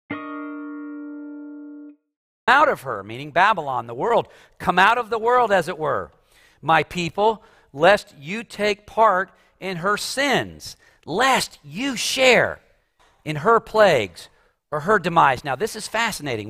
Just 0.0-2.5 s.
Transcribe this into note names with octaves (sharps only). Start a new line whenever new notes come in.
D4 A#4 D#5 C#6 D#6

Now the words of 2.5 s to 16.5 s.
out of her, meaning Babylon, the world. Come out of the world, as it were, my people, lest you take part in her sins, lest you share in her plagues or her demise. Now, this is fascinating.